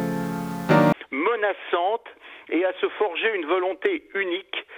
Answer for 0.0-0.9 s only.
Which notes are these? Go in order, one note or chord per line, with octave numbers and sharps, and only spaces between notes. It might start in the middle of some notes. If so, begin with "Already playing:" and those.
Already playing: C#3 F3 A3
D#3 F#3 A#3 D4